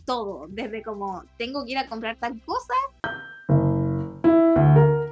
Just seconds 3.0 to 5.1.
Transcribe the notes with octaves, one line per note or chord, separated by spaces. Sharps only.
G6
F#1
E4
D2
A#4